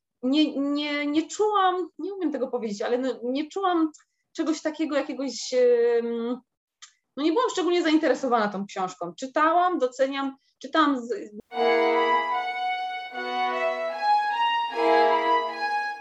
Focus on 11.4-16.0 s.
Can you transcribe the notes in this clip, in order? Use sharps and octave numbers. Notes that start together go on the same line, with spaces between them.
A#3 E4 G#4 F#5
B5
F#5
B3 F#4 F#5
E5
G#5
A#5
A#3 E4 G#4 G#5
B5
G#5